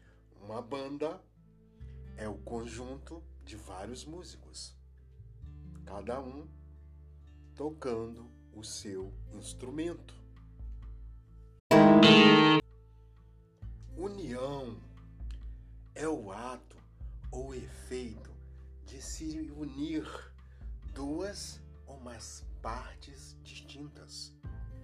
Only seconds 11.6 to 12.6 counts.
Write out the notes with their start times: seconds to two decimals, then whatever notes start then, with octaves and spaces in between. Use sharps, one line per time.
11.71 D#3 G#3 A3 E4
12.04 D#3 A4